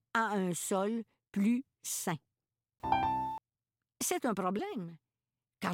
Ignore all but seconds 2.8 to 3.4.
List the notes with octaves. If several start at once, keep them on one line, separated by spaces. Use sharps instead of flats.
C2 A5
G5
A5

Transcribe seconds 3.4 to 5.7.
C'est un problème, car